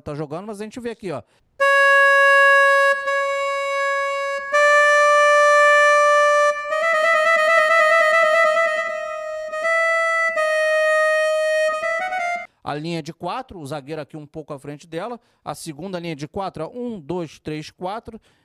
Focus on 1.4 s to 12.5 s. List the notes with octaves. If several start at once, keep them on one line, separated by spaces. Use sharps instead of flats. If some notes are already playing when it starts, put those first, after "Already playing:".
C#5
C#5
D5
D#5
E5
D#5
E5
D#5
E5
D#5
E5
D#5
E5
D#5
E5
D#5
E5
D#5
E5
D#5
E5
D#5
E5
D#5
D#5
E5
D#5
D#5
E5
F#5
F#5
F5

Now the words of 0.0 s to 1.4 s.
está jogando, mas a gente vê aqui, ó,